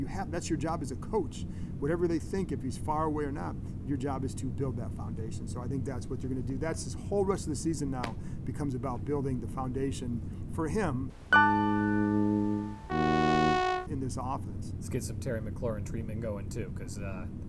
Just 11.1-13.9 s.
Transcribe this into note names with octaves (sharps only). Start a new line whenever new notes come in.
G#2 A5 D6 F#6
D#2 F#4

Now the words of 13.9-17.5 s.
in this offense. Let's get some Terry McLaurin treatment going too, because uh,